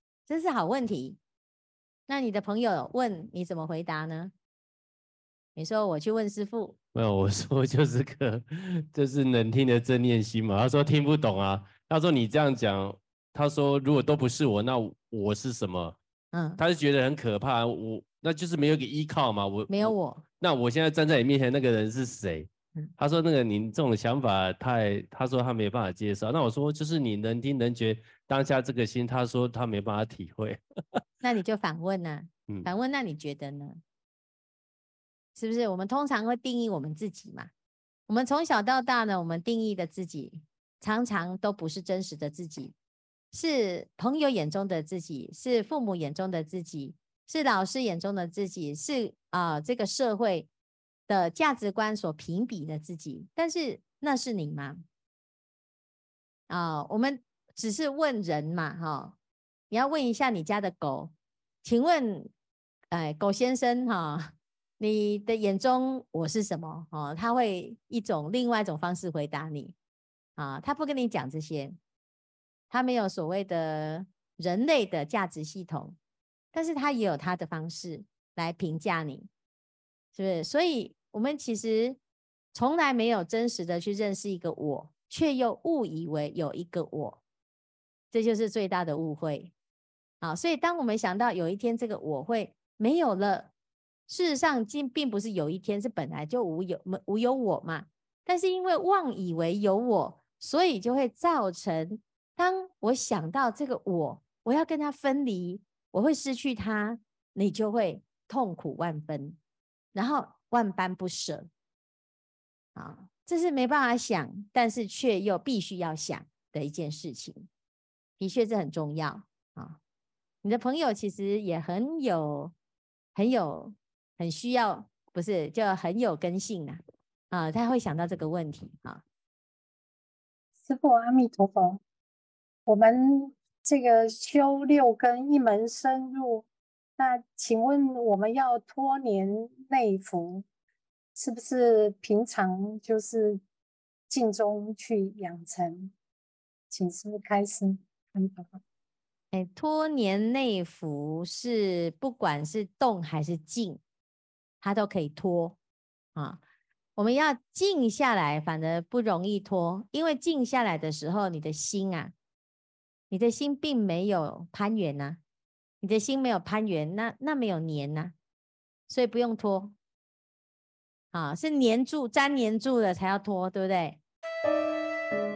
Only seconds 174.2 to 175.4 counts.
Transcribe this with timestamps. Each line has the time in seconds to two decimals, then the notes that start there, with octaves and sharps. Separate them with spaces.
174.23 E5
174.44 D#4 D5 D#5
175.11 G#3 D5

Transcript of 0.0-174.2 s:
这是好问题。那你的朋友问你怎么回答呢？你说我去问师傅，没有，我说就是个就是能听的正念心嘛。他说听不懂啊。他说你这样讲，他说如果都不是我，那我是什么？嗯，他就觉得很可怕。我那就是没有个依靠嘛。我没有我，那我现在站在你面前那个人是谁？嗯，他说那个你这种想法太，他说他没办法接受。那我说就是你能听能觉当下这个心，他说他没办法体会。那你就反问呢？嗯，反问，那你觉得呢？是不是我们通常会定义我们自己嘛？我们从小到大呢，我们定义的自己常常都不是真实的自己，是朋友眼中的自己，是父母眼中的自己，是老师眼中的自己，是啊、呃、这个社会的价值观所评比的自己。但是那是你吗？啊、我们只是问人嘛，哈、你要问一下你家的狗，请问，哎，狗先生哈。你的眼中我是什么？哦，他会一种另外一种方式回答你啊，他不跟你讲这些，他没有所谓的人类的价值系统，但是他也有他的方式来评价你，是不是？所以，我们其实从来没有真实的去认识一个我，却又误以为有一个我，这就是最大的误会啊！所以，当我们想到有一天这个我会没有了。事实上，并并不是有一天是本来就无有无有我嘛，但是因为妄以为有我，所以就会造成，当我想到这个我，我要跟他分离，我会失去他，你就会痛苦万分，然后万般不舍啊，这是没办法想，但是却又必须要想的一件事情，的确这很重要啊。你的朋友其实也很有很有。很需要，不是就很有根性啊，啊，他会想到这个问题啊。师父阿弥陀佛，我们这个修六根一门深入，那请问我们要脱年内服，是不是平常就是静中去养成？请师傅开示。哎，脱年内服是不管是动还是静。它都可以脱啊！我们要静下来，反而不容易脱，因为静下来的时候，你的心啊，你的心并没有攀缘呐，你的心没有攀缘，那那没有黏呐，所以不用拖啊，是黏住、粘黏住了才要拖，对不对？